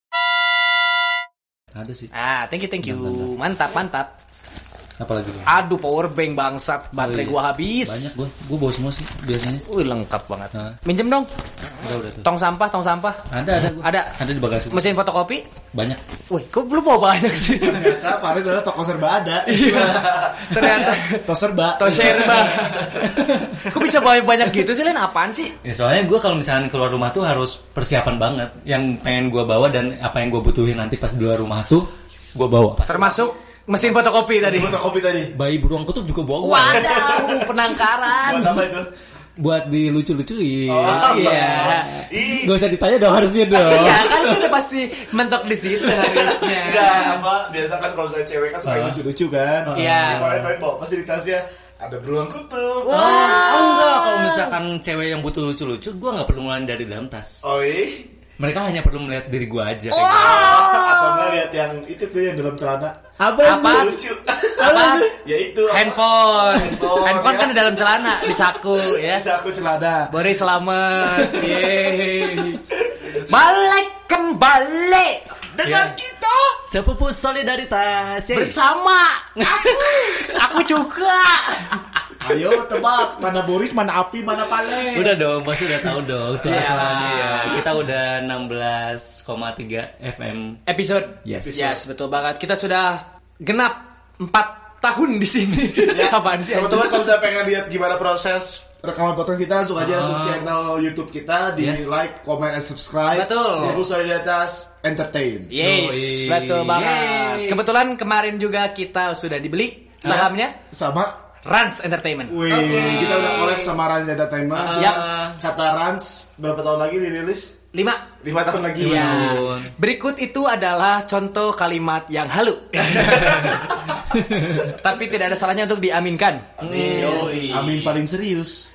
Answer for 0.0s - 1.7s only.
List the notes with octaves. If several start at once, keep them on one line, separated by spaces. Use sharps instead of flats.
F5 B5